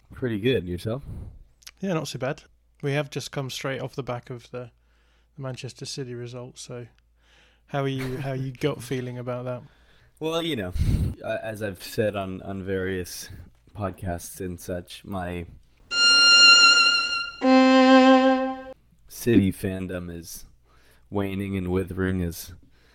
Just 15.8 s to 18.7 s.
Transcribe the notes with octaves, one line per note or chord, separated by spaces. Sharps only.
F6
C4